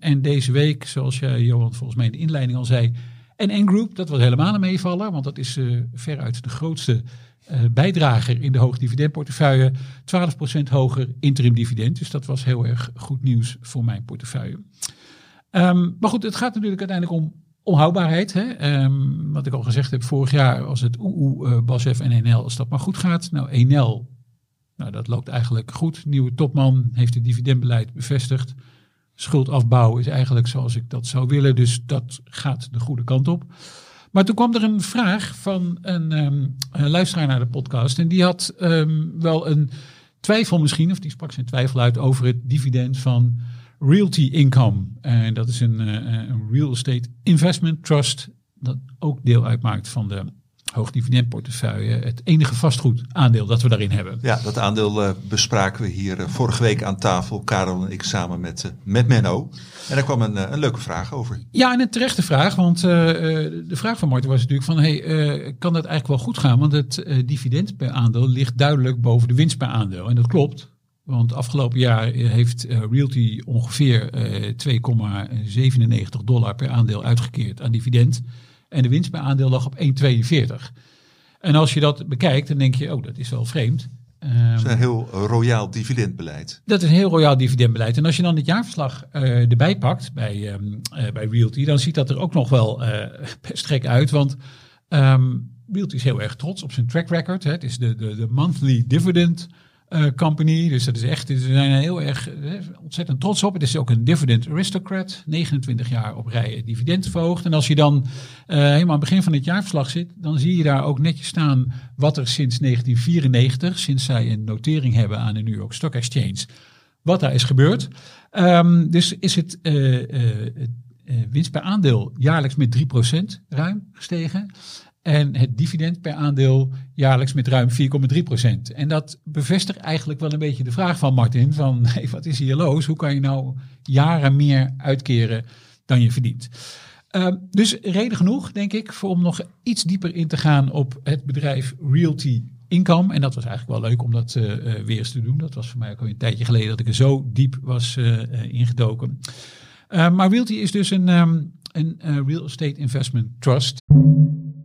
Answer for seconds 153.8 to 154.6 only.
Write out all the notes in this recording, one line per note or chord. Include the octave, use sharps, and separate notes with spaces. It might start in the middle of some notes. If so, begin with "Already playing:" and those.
D3 D#3 C4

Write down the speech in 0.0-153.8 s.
En deze week, zoals Johan volgens mij in de inleiding al zei, en N-Group, dat was helemaal een meevaller, want dat is veruit de grootste bijdrager in de hoogdividendportefeuille. 12% hoger interim dividend. Dus dat was heel erg goed nieuws voor mijn portefeuille. Um, maar goed, het gaat natuurlijk uiteindelijk om, om houdbaarheid. Hè? Um, wat ik al gezegd heb, vorig jaar was het OEO, uh, BASF en NL als dat maar goed gaat. Nou, NL, nou, dat loopt eigenlijk goed. Nieuwe topman heeft het dividendbeleid bevestigd. Schuldafbouw is eigenlijk zoals ik dat zou willen. Dus dat gaat de goede kant op. Maar toen kwam er een vraag van een, um, een luisteraar naar de podcast. En die had um, wel een twijfel misschien, of die sprak zijn twijfel uit over het dividend van Realty Income. En dat is een, uh, een real estate investment trust. Dat ook deel uitmaakt van de hoogdividendportefeuille. Het enige vastgoedaandeel dat we daarin hebben. Ja, dat aandeel uh, bespraken we hier uh, vorige week aan tafel. Karel en ik samen met, uh, met Menno. En daar kwam een, een leuke vraag over. Ja, en een terechte vraag. Want de vraag van Martin was natuurlijk van... Hey, kan dat eigenlijk wel goed gaan? Want het dividend per aandeel ligt duidelijk boven de winst per aandeel. En dat klopt. Want afgelopen jaar heeft Realty ongeveer 2,97 dollar per aandeel uitgekeerd aan dividend. En de winst per aandeel lag op 1,42. En als je dat bekijkt, dan denk je, oh, dat is wel vreemd. Um, dat is een heel royaal dividendbeleid. Dat is een heel royaal dividendbeleid. En als je dan het jaarverslag uh, erbij pakt bij, um, uh, bij Realty, dan ziet dat er ook nog wel uh, best gek uit. Want um, Realty is heel erg trots op zijn track record. Hè. Het is de, de, de monthly dividend uh, company. Dus dat is echt, ze zijn heel erg uh, ontzettend trots op. Het is ook een dividend aristocrat. 29 jaar op rij dividend verhoogd. En als je dan uh, helemaal aan het begin van het jaarverslag zit, dan zie je daar ook netjes staan wat er sinds 1994, sinds zij een notering hebben aan de New York Stock Exchange, wat daar is gebeurd. Um, dus is het winst per aandeel jaarlijks met 3% ruim gestegen. En het dividend per aandeel jaarlijks met ruim 4,3 procent. En dat bevestigt eigenlijk wel een beetje de vraag van Martin: van wat is hier los? Hoe kan je nou jaren meer uitkeren dan je verdient? Uh, dus reden genoeg, denk ik, voor om nog iets dieper in te gaan op het bedrijf Realty Income. En dat was eigenlijk wel leuk om dat uh, weer eens te doen. Dat was voor mij ook al een tijdje geleden dat ik er zo diep was uh, ingedoken. maar Realty is dus een. Um, een uh, real estate investment trust.